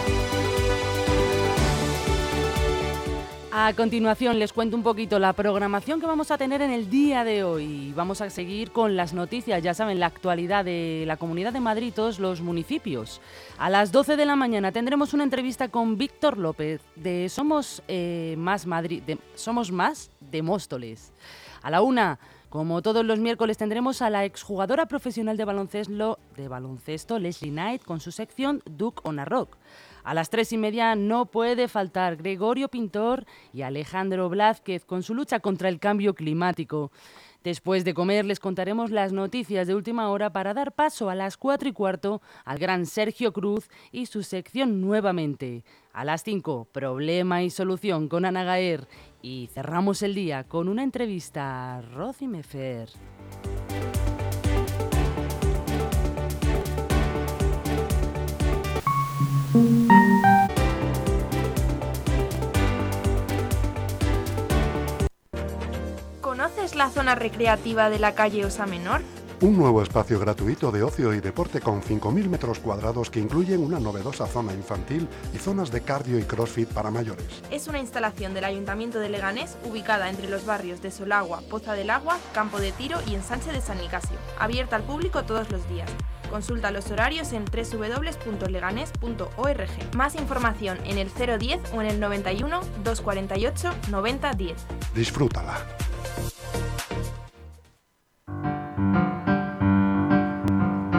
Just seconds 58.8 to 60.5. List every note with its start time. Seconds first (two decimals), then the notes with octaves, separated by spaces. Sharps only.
58.86 C#3 C#6
59.21 C#3
59.55 A#3
59.90 G3 A#5
60.24 A#2 G5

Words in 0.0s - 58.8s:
A continuación les cuento un poquito la programación que vamos a tener en el día de hoy. Vamos a seguir con las noticias, ya saben, la actualidad de la Comunidad de Madrid y todos los municipios. A las 12 de la mañana tendremos una entrevista con Víctor López de Somos eh, Más Madrid, Somos Más de Móstoles. A la una como todos los miércoles tendremos a la exjugadora profesional de baloncesto, Leslie Knight con su sección Duke on a Rock. A las tres y media no puede faltar Gregorio Pintor y Alejandro Blázquez con su lucha contra el cambio climático. Después de comer les contaremos las noticias de última hora para dar paso a las cuatro y cuarto al gran Sergio Cruz y su sección nuevamente. A las cinco, problema y solución con Ana Gaer. Y cerramos el día con una entrevista a Rosy Mefer.